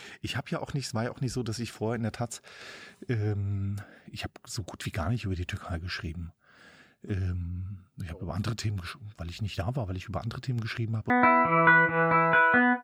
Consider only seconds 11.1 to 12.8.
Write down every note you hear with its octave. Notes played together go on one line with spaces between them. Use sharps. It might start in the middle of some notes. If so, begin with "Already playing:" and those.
Already playing: B3
E4
E3
B4
E3
E4
B4
B3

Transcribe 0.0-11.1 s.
ich habe ja auch nicht, es war ja auch nicht so, dass ich vorher in der Taz, ähm, ich habe so gut wie gar nicht über die Türkei geschrieben. Ähm, ich habe über andere Themen, weil ich nicht da war, weil ich über andere Themen geschrieben habe.